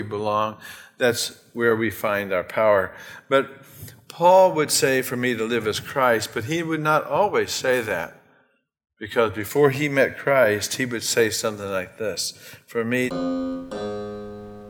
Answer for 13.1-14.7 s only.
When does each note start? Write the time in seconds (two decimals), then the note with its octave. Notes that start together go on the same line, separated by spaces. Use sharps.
13.11 F2
13.72 G#2